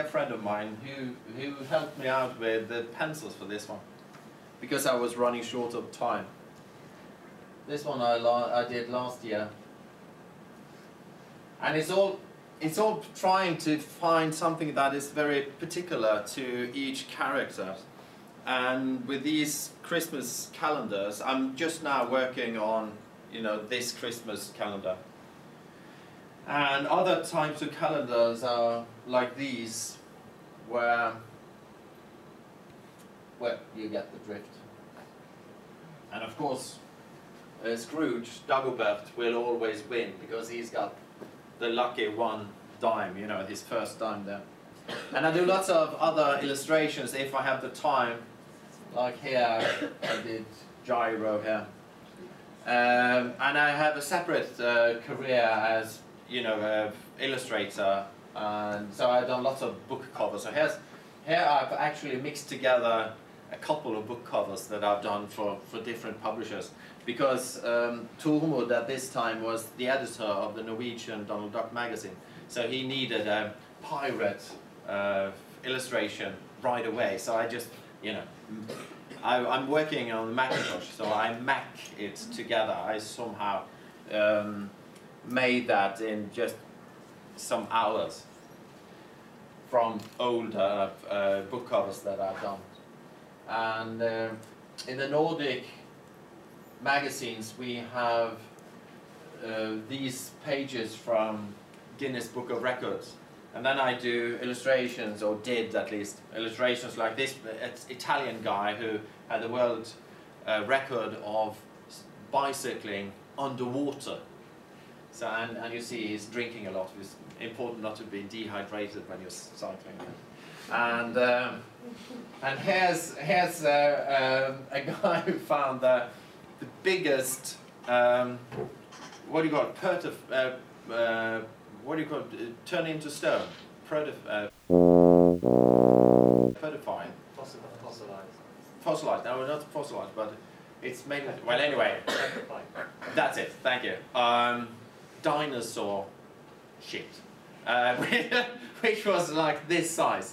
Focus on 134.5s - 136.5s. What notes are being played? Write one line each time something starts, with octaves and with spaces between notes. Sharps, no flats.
F2
B1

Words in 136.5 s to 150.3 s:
fossilized. fossilized, no not fossilized, but it's made, well anyway, that's it, thank you. Um, dinosaur shit, uh, which was like this size,